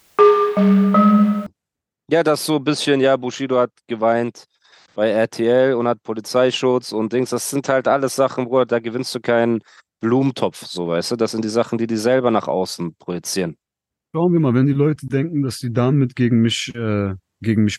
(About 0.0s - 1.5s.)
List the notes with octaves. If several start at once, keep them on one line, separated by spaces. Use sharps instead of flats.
G#4
G3
G#3